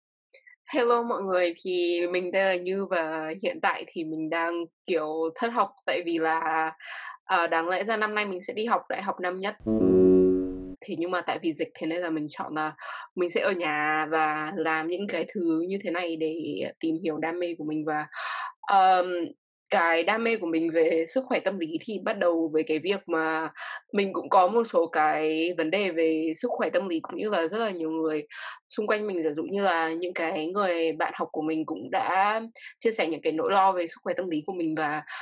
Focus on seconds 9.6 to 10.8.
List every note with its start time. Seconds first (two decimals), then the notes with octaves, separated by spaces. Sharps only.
9.66 A2
9.80 F#2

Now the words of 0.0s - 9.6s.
Hello mọi người, thì mình tên là Như và hiện tại thì mình đang kiểu thất học. Tại vì là à, đáng lẽ ra năm nay mình sẽ đi học đại học năm nhất.